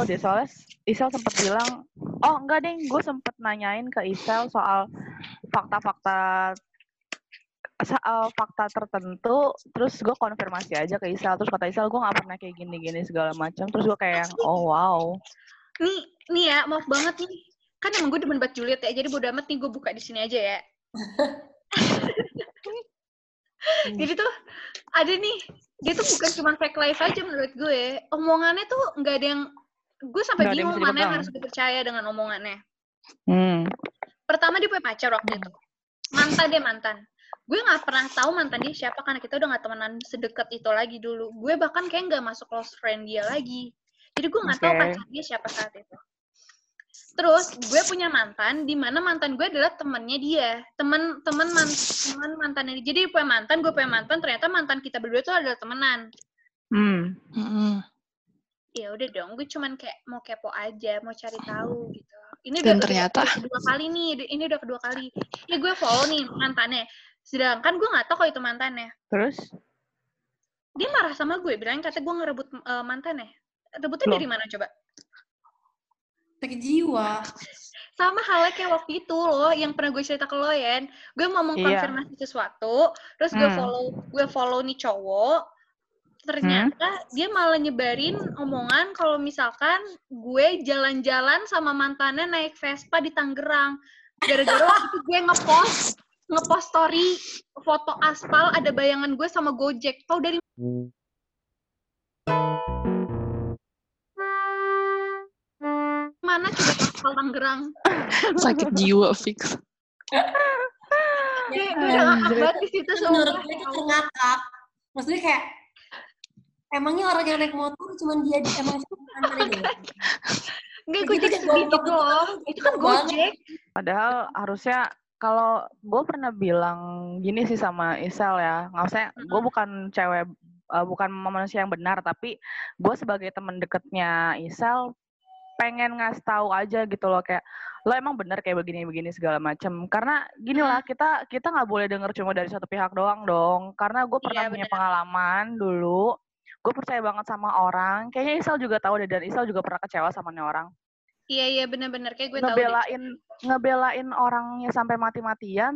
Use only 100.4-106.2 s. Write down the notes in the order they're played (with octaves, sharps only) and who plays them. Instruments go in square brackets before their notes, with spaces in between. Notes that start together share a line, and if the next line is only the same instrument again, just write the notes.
[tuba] B2
[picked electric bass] D#3 [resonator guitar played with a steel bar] A4 B4 E5
[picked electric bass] B1
F#3 A#3
F1 A#2
[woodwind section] G4
D4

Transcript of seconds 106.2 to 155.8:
mana coba aspal Tangerang Sakit jiwa fix. Gue udah ngakak banget di situ Menurut gue itu ngakak. Maksudnya kayak emangnya orang yang naik motor cuma dia di emang ini. Enggak, gue jadi sedih gitu loh. Itu kan Gojek. Padahal harusnya kalau gue pernah bilang gini sih sama Isel ya, nggak usah, gue bukan cewek, eh, bukan manusia yang benar, tapi gue sebagai temen deketnya Isel pengen ngasih tahu aja gitu loh kayak lo emang bener kayak begini-begini segala macem karena gini lah kita kita nggak boleh denger cuma dari satu pihak doang dong karena gue pernah Iya, punya bener. pengalaman dulu gue percaya banget sama orang kayaknya Isel juga tahu deh dan Isel juga pernah kecewa sama nih orang Iya, iya bener-bener. Kayak gue tahu deh. ngebelain ngebelain orangnya sampai mati-matian